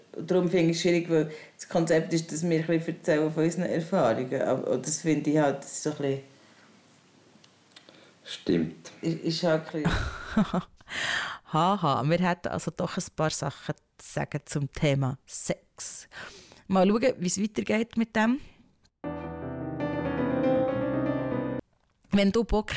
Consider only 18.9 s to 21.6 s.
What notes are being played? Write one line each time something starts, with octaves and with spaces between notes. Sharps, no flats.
E2 D4
E2
C3
D#3
E2 D4
D4
E2
C#4
C3 B3
C4
D#3
C4
C2 C4
C#4
C2
D4
C3 D#4
D4
D#3
C4
C2 B3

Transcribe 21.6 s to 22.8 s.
Wenn du Bock